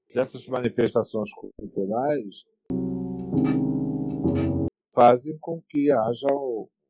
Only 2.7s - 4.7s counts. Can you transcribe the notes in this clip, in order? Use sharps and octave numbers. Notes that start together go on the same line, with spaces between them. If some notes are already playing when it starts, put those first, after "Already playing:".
Already playing: C2 C3 F#3
C2 C3 D#3 G#3 C#4
F#1 E2 C#3 E3 C4